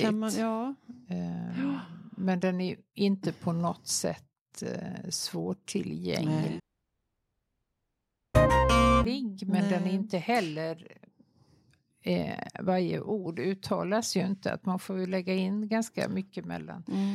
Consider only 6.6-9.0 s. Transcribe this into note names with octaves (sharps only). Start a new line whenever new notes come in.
B1 A#2 D3 C5 D#5
C2 A#5
A#3 D6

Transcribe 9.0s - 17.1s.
Nej. Men den är Nej. inte heller eh, varje ord uttalas ju inte. Att man får ju lägga in ganska mycket mellan